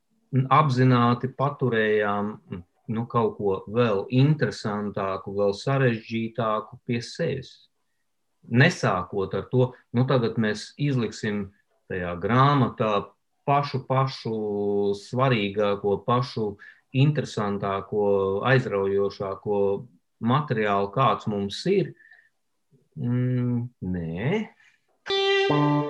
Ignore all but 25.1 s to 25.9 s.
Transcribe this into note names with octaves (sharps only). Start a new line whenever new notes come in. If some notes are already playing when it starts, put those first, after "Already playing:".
Already playing: G4
D3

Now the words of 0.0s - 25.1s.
apzināti paturējām nu, kaut ko vēl interesantāku, vēl sarežģītāku pie sevis nesākot ar to, nu tagad mēs izliksim tajā grāmatā pašu, pašu svarīgāko, pašu interesantāko, aizraujošāko materiālu, kāds mums ir. Mm, nē,